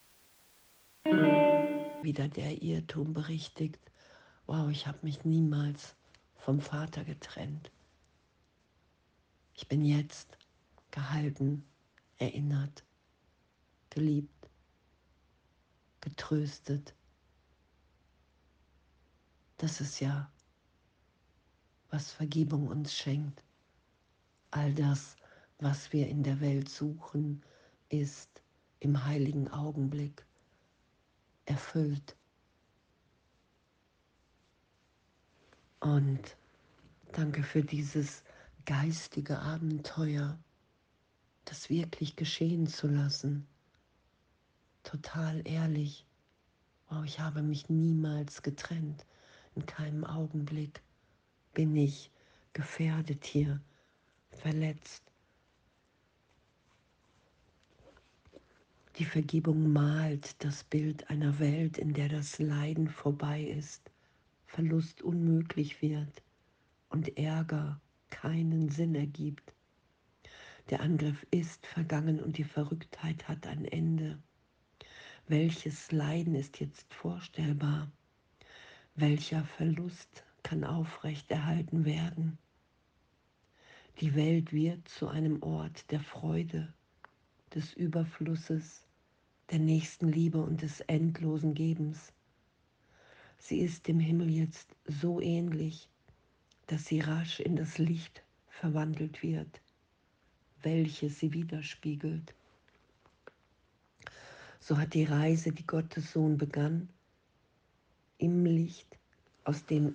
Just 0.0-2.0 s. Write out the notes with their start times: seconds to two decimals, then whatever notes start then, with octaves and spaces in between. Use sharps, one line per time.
1.06 D#4
1.12 F#3
1.18 D#3
1.24 D4